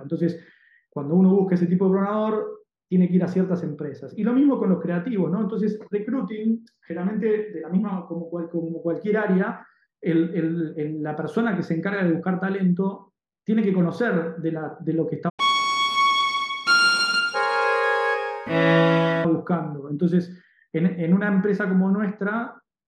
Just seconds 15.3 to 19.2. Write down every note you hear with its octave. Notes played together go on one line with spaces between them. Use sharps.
C#6
F6
G#4 A#4 C5 C#5 G#5
E3 C#4